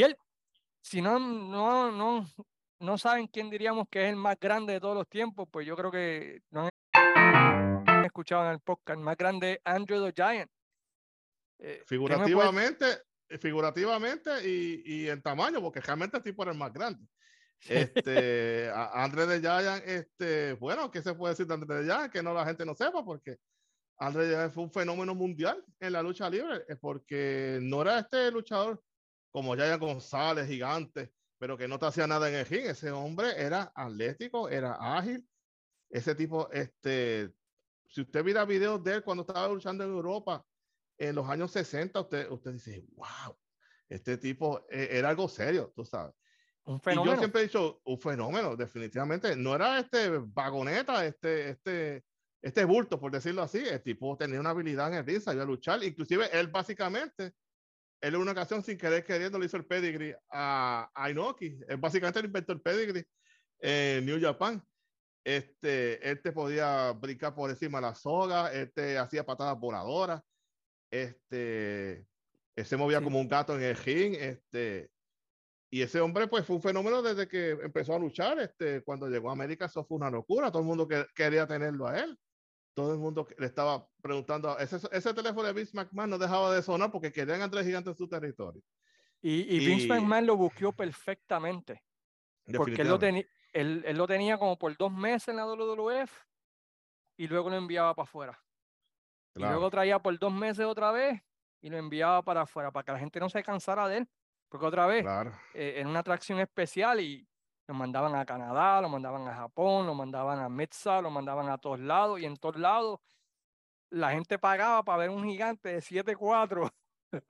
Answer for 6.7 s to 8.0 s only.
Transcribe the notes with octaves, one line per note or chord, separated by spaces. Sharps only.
F4 C5 A5
F3 A3 B3 D#4 E4
C3 D#3 A#3 E4 F#4 G#4
G2
F3 A4 E5